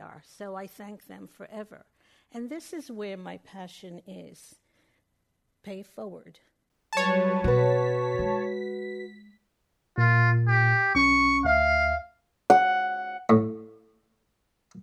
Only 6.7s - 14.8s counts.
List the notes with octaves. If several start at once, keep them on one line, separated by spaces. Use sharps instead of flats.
F#3 G3 B4 C#5 A5
B2 F#4 B4 B6
G#3
A#2 F4
G4
B1 C#4 C#6
D2 E5 F5
F#5
A2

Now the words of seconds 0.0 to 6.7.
are. So I thank them forever. And this is where my passion is pay forward